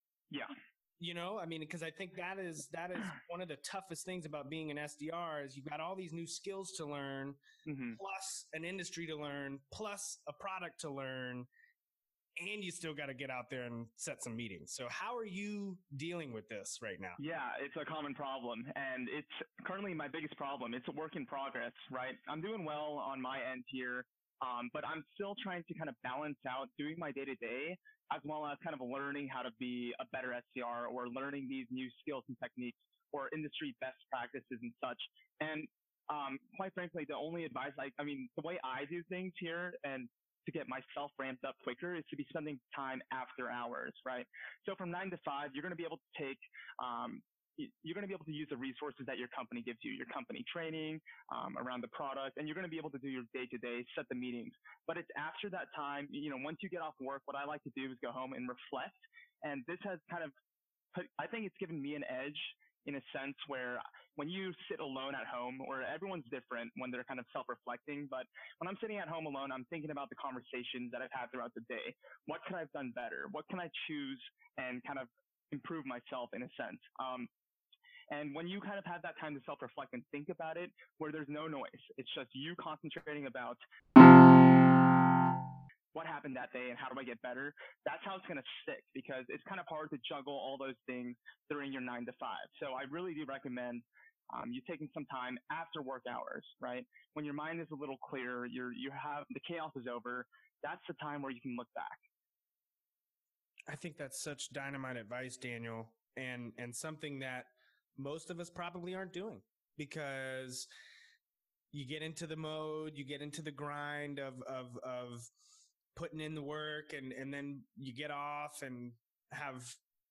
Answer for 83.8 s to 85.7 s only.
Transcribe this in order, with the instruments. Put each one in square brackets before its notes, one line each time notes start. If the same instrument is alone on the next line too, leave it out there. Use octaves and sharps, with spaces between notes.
[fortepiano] C3 F3